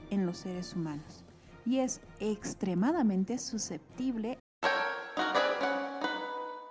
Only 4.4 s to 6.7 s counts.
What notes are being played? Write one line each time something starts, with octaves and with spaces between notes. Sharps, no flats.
A4 A#4 C#5 G5
D#4 F#4 A#4
C4 F#4 G#4 B4 D5
C#4 F#5
D#4 B4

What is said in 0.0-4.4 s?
en los seres humanos y es extremadamente susceptible